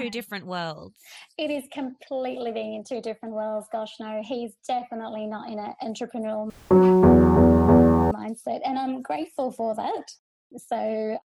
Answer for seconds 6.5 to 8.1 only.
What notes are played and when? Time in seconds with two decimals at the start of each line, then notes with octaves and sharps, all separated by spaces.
6.71 F#3
7.03 E2
7.36 E2
7.68 E2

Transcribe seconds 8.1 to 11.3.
mindset, and I'm grateful for that. So,